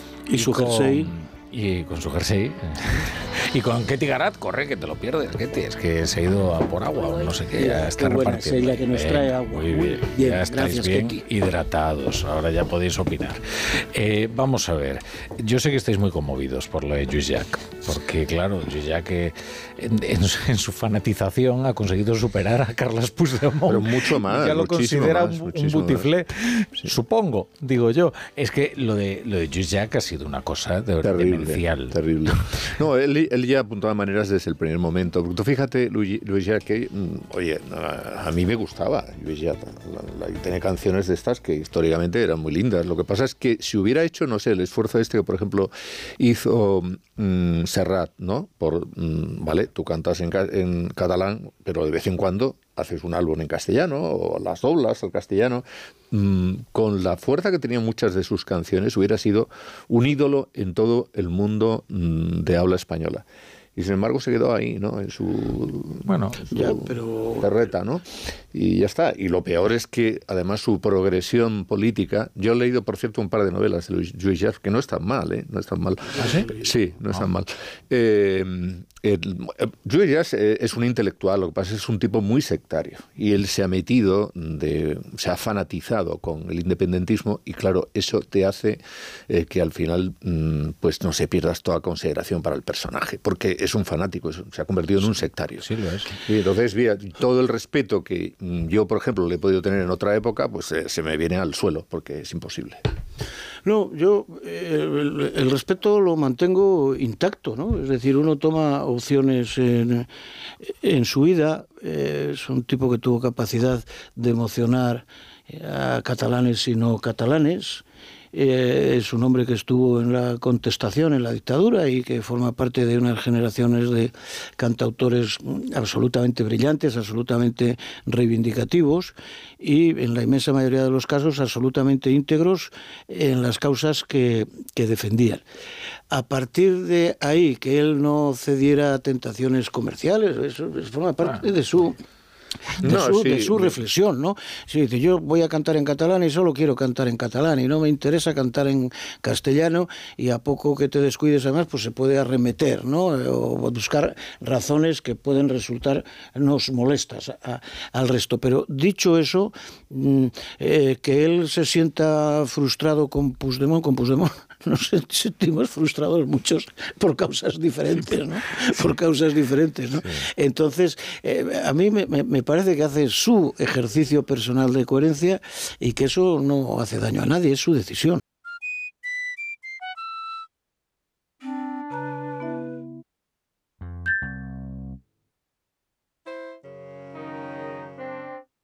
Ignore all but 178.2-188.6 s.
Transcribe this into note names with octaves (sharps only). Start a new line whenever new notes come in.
F6
D#7
B6
D7
C7
F#5
E6
C4 D4
C#3 B4 A#5 F#6
B3 E4 E5
F2
G6 A6
C2
E4 C5
F#2 C#3
D#3 D#4
C4 D4